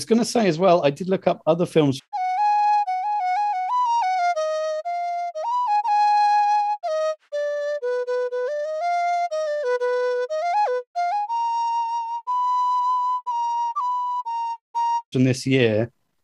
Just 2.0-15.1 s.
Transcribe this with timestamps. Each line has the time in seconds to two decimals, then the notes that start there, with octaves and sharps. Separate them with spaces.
2.13 G#5
2.17 F#5
2.38 G#5
2.86 F#5
3.03 G#5
3.20 F#5
3.36 G#5
3.53 F#5
3.69 B5
3.86 A#5
4.02 F#5
4.19 F5
4.35 D#5
4.85 F5
5.34 D#5
5.44 A#5
5.51 B5
5.67 G#5
5.84 A#5
5.88 G#5
6.83 F5
6.88 D#5
7.32 D5
7.82 B4
8.07 B4
8.31 B4
8.48 D5
8.65 D#5
8.81 F5
9.31 D#5
9.47 D5
9.63 B4
9.80 B4
10.29 D#5
10.42 F5
10.54 G#5
10.66 B4
10.95 F5
11.12 G#5
11.28 A#5
12.27 B5
13.26 B5
13.31 A#5
13.75 D6
13.80 B5
14.25 A#5
14.75 A#5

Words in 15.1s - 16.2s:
from this year.